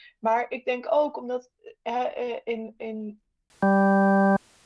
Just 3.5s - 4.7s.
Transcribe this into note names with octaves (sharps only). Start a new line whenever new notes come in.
G3